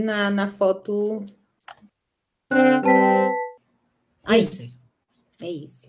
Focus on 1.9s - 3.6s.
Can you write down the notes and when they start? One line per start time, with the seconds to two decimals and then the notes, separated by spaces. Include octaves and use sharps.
2.51 D3 C4 F#6
2.83 G3 C4 B4 A5 B6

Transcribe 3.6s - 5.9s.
Aí. Esse. É isso.